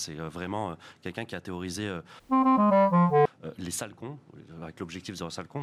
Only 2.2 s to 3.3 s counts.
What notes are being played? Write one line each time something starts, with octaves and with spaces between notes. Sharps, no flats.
C4
C4
G#3
G3
F3
D3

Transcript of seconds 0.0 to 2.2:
c'est euh, vraiment euh, quelqu'un qui a théorisé